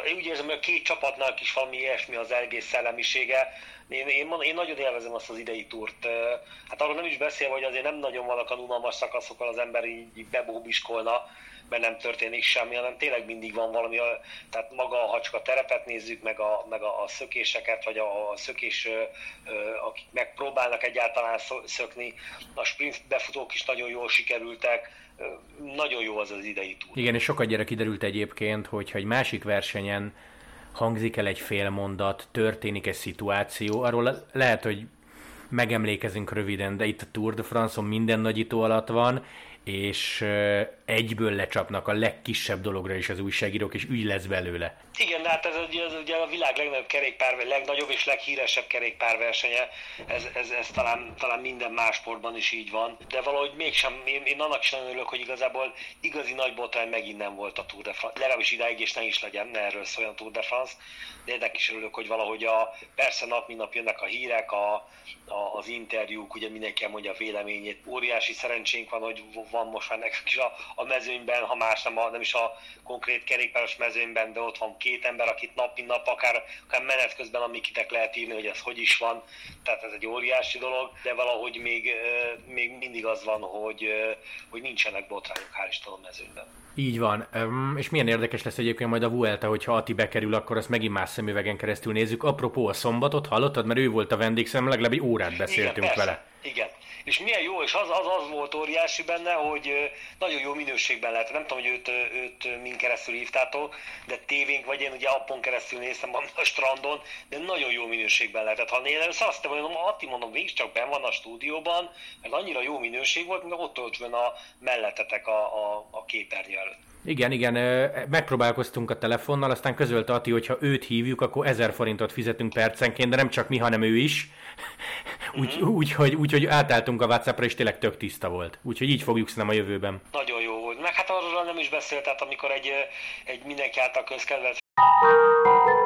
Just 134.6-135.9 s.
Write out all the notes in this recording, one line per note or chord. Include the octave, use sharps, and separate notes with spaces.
G5 G#5 A#5 B5 D#6 A#6
A#4 A#5 C#6 D#6 F6 G6
C5 F#5 G5 A#5 B5 C7
A4 B4 B5 A6